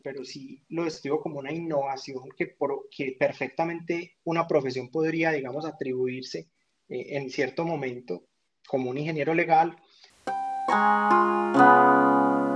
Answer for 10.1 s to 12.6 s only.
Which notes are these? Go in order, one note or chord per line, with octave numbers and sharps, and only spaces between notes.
G5
G#3 G#5 A#5 C#6
F4
C#3 G#3 B3